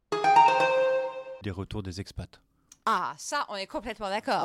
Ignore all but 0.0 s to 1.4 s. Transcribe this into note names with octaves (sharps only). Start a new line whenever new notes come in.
G#4
G5
A#5
C5
C5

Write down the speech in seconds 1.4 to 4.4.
des retours des expats. Ah, ça, on est complètement d'accord.